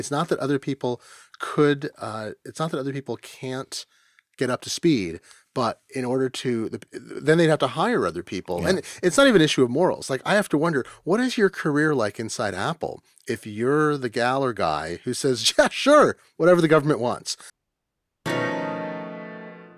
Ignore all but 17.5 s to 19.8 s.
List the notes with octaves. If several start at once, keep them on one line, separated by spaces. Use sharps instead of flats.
B2 D#3 F3 A3 C#4 D#4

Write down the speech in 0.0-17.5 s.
It's not that other people could. Uh, it's not that other people can't get up to speed. But in order to, then they'd have to hire other people, and it's not even an issue of morals. Like I have to wonder, what is your career like inside Apple if you're the gal or guy who says, "Yeah, sure, whatever the government wants."